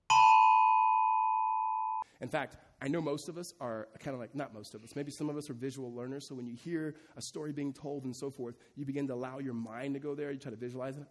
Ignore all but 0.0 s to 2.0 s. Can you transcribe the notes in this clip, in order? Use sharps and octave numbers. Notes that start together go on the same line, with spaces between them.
A5 B5 C6 D#7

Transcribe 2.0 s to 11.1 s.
In fact, I know most of us are kind of like, not most of us, maybe some of us are visual learners. So when you hear a story being told and so forth, you begin to allow your mind to go there. You try to visualize it.